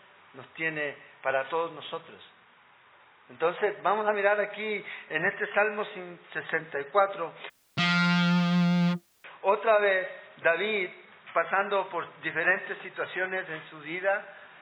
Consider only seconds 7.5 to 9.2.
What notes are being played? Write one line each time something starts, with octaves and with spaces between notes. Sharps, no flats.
F3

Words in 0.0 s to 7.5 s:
nos tiene para todos nosotros. Entonces, vamos a mirar aquí en este Salmo 64,